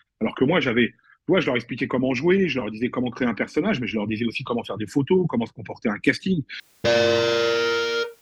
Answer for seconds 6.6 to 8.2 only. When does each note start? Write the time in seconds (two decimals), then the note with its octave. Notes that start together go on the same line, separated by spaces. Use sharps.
6.85 A#4 D5